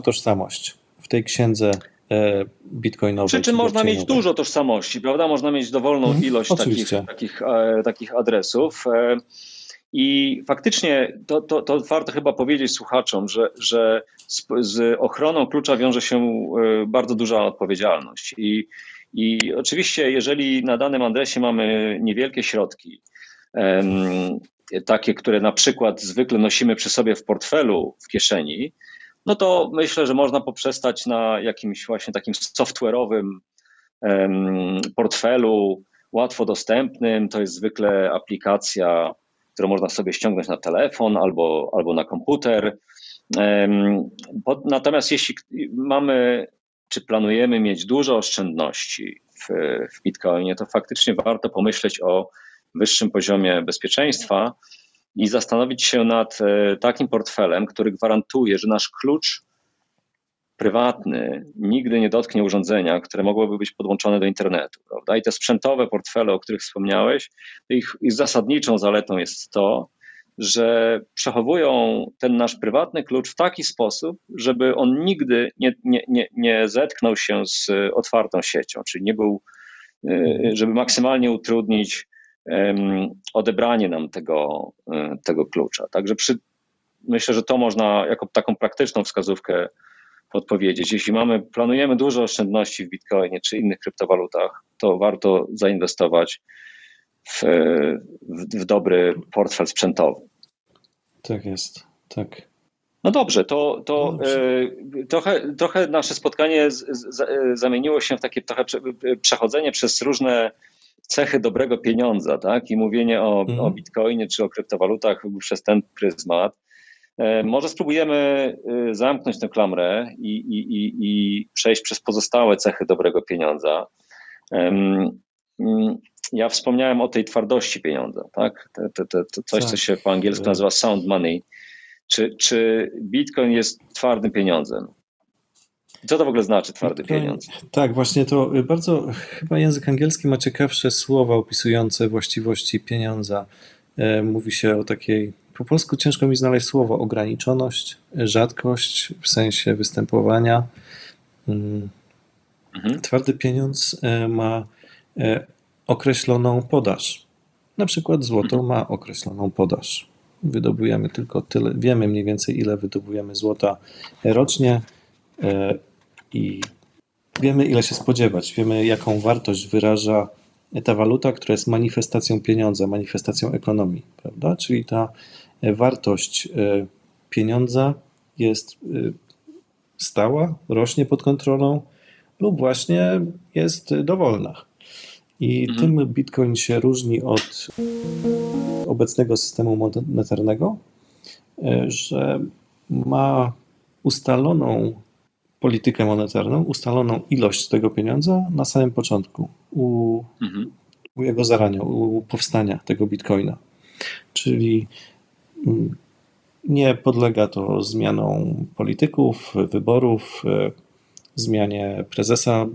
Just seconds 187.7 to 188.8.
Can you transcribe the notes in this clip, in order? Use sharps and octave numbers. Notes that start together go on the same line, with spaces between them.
A#3
E3
A#3
C#4
E4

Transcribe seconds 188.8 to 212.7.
obecnego systemu monetarnego, e, że ma ustaloną politykę monetarną, ustaloną ilość tego pieniądza na samym początku, u, mhm. u jego zarania, u powstania tego bitcoina. Czyli mm, nie podlega to zmianom polityków, wyborów, e, zmianie prezesa